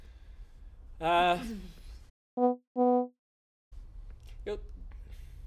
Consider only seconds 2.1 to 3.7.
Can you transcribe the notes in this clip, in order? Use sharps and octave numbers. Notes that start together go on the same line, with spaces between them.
B3
B3